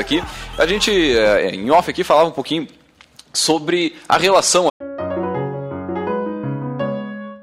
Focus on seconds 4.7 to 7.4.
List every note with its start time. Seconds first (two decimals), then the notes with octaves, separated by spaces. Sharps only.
4.80 C#4
4.98 F#2 D#5
5.10 C#5
5.17 F#3
5.23 B4
5.34 C#3 G#4
5.53 C#4
5.71 F#2
5.89 F#3
5.96 G#4
6.07 G#3 B4
6.26 D#4
6.43 C#3
6.62 B3
6.79 G#3 C#5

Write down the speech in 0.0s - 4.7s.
aqui. A gente, é, em off aqui, falava um pouquinho sobre a relação